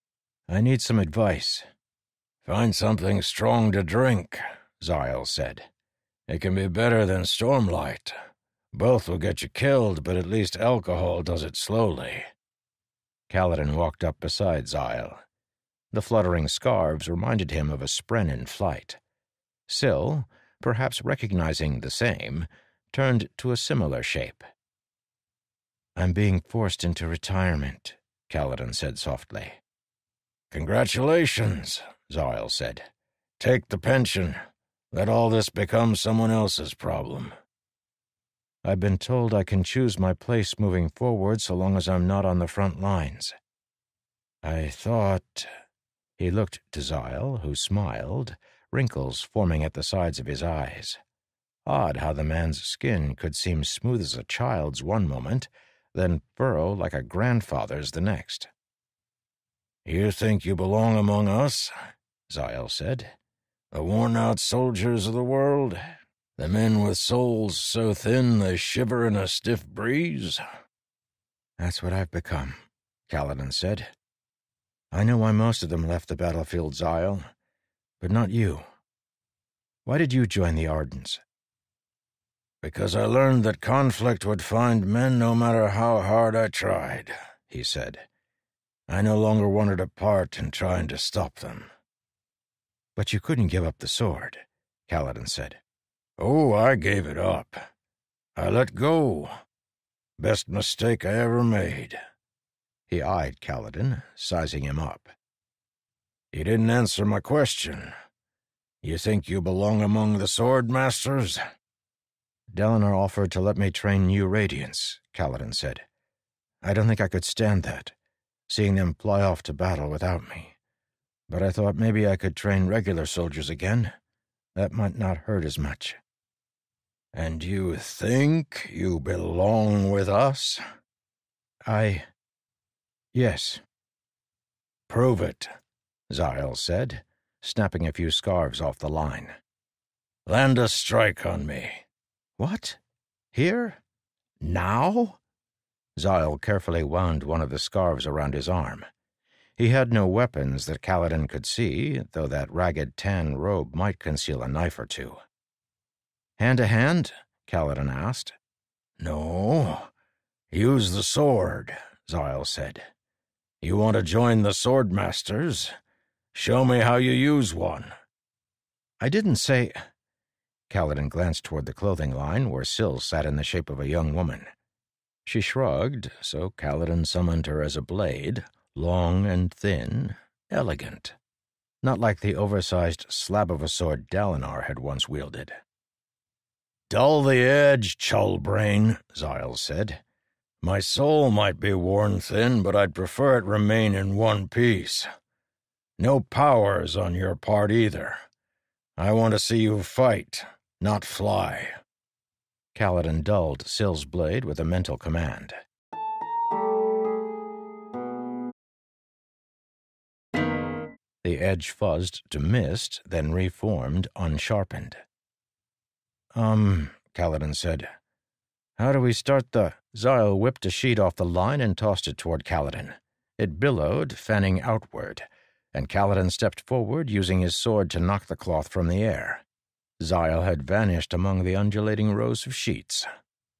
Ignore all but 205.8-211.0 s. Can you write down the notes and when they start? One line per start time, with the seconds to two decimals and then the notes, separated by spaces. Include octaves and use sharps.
205.93 A5
206.21 A#5
206.51 G3 A3 G4
207.04 G#4
207.93 B2
210.34 F#1 D#3 A#3 B3 B6